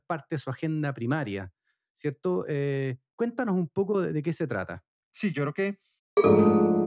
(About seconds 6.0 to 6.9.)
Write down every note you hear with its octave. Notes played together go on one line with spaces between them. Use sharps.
G#4
G#2 F3 A3 D4 A4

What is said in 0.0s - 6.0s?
parte de su agenda primaria, ¿cierto? Eh, cuéntanos un poco de, qué se trata. Sí, yo creo que